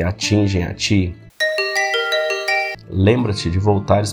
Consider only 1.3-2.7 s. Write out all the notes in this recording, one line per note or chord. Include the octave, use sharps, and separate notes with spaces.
D#5 A#6
G4
G5 B6
A#4
D#5
G4
G5 A#6